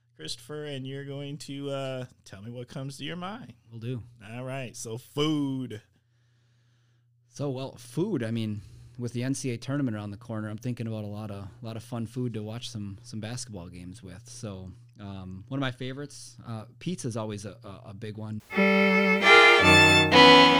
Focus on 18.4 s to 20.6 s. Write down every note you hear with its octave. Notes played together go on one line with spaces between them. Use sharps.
G3 A4
F4 G#4 A#4 D5 E5 G5
F#2 D#3 F#3 A5 A6
E3 B3 C#4